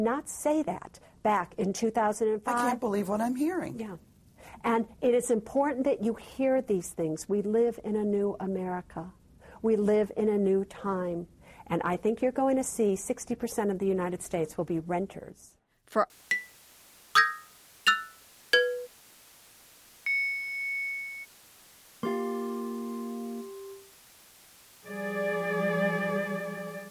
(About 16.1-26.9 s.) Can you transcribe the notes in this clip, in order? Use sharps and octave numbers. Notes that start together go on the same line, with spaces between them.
B6
D#6 E6 G6 G#6 A#6
E6 F#6 A6 F7
B4 G#6
C#7
A#3 F4 G4 C6
F3 G3 G#4 D5